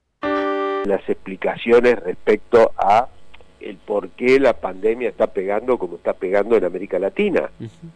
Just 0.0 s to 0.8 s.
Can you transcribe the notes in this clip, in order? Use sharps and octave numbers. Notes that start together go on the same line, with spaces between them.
D4 G4